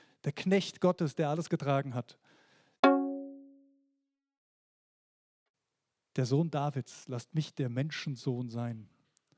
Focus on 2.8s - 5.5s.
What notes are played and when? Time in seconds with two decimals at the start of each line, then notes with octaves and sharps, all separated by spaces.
2.84 C#4 F#4 C#5